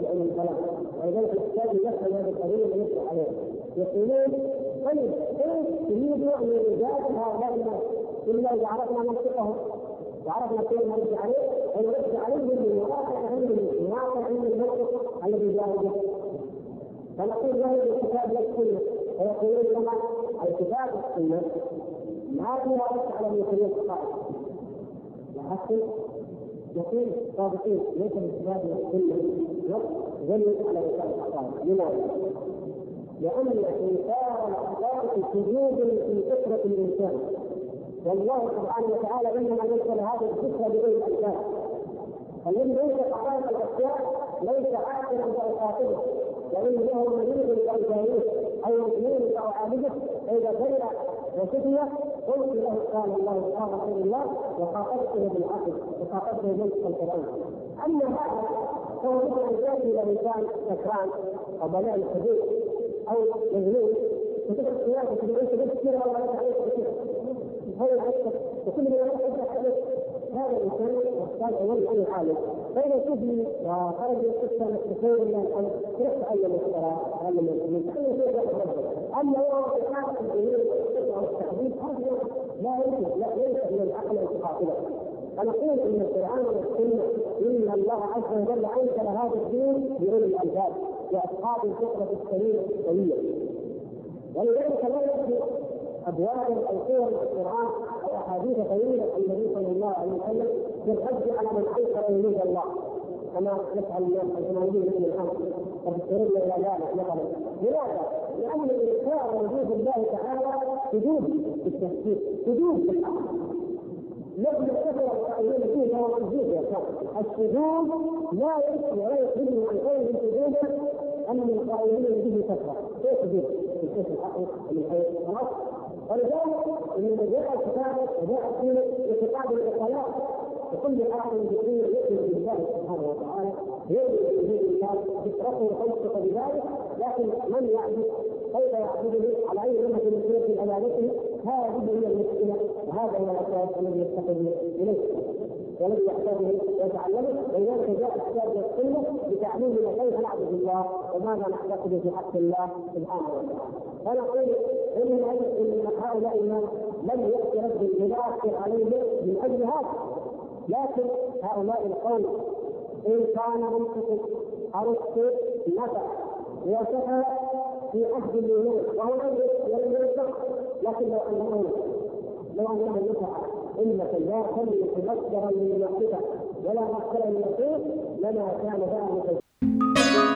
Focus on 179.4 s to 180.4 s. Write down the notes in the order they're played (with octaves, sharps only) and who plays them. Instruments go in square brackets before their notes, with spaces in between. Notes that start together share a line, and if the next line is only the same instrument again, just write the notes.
[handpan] A3 C4
[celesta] D#6
[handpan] C#4 F5 [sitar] B4 C#5 D#5
[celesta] G#4 E5 D#6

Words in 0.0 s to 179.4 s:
في علم الكلام. ولذلك يحتاج يفهم هذه القضية ويشرح عليه. يقولون طيب كيف تريد أن يجاز هؤلاء الناس؟ إلا إذا عرفنا منطقهم. وعرفنا كيف نرد عليه. ونرد عليه من واقع علم واقع علم المنطق الذي جاء به. فنقول له الكتاب والسنة فيقولون لنا الكتاب والسنة ما فيها رد على المسلمين القائد لكن يقول صادقين ليس الكتاب والسنة دليل على رساله الحقائق لماذا؟ لأن إنكار الحقائق سجود في فطرة الإنسان. والله سبحانه وتعالى إنما نزل هذه الفكرة بغير الأسباب الذي ليس حقائق الأشياء ليس عاقلا وإن له مريض جاهل أو مجنون أو عابده فإذا سمع وشفي قلت له قال الله قال رسول الله وخاطبته بالعقل وخاطبته بنص القرآن أما هذا فهو مثل أن يأتي إلى إنسان سكران أو بلاء شديد أو مجنون وتدخل تقول أنت بس كثير أو عليك عليك هو وكل ما يحدث هذا الإنسان يحتاج ان فإذا شفي وخرج من القصة الخير من الامر ان يشترى هذا من أما هو اعاده الجميل والتحديد هذا لا يمكن لا ليس من العقل أن تقاتله فنقول ان القران والسنة ان الله عز وجل انزل هذا الدين لاولي الالباب لاصحاب الفطره السليمه السويه ولذلك لا يكفي ابواب أو صور القران أو احاديث طويله عن النبي صلى الله عليه وسلم في الحج على من أنكر وجود الله كما يفعل الناس الجماهير من الان يذكرون إلى ذلك مثلا لماذا؟ لأن الانكار وجود الله تعالى حدود في التفكير حدود في العقل نحن كثر القائلين فيه هو الشذوذ يا الشذوذ لا يكفي ولا يخرجه عن قوله شذوذا أن القائلين به كثره كيف؟ من حيث العقل ومن حيث النص ولذلك من جاء الكتاب وجاء فيه اعتقاد الاخلاق وكل احد بالدين يؤمن بالله سبحانه وتعالى يؤمن به الانسان فطرته تنطق بذلك لكن من يعبد كيف يعبده على أي منهج من سنة عبادته هذه هي المشكلة وهذا هو الأساس الذي يفتقد إليه. والذي يحتاجه ويتعلمه ولذلك جاء الكتاب والسنة بتعليمنا كيف نعبد الله وماذا نعتقد في حق الله سبحانه وتعالى. فنقول ان إن هؤلاء الناس لم يأتي رد يؤثر عليهم من أجل هذا. لكن هؤلاء القوم إن كان منطق أرسطو نفع وسعى في عهد اليمين وهو لم ينطق لكن لو انه لو انه نفع انك لا تملك مصدرا للمعرفه ولا مصدرا للمسيح لما كان ذلك